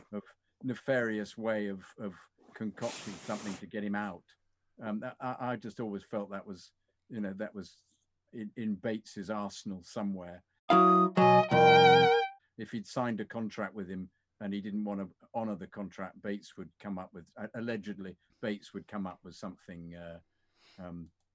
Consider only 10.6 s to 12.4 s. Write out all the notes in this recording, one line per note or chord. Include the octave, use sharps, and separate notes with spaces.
F#3 E4 F5 D#6
B2 F#3 D#5 G#5
C2 F2 A#4 G5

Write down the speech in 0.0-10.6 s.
of nefarious way of of concocting something to get him out. Um, I, I, just always felt that was you know that was in, in Bates's arsenal somewhere.